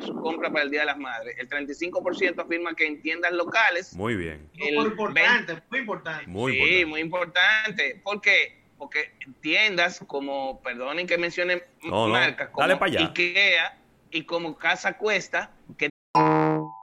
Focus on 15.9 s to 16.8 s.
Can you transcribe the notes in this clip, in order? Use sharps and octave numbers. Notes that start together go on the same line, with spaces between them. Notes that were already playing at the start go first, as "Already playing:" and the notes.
D#3 G5 A5 B5